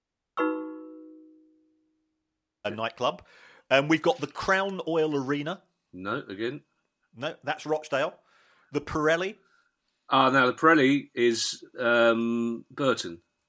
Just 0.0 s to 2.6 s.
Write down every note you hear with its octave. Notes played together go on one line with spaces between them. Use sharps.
D#4 F#4 B4 B5 C#6 E6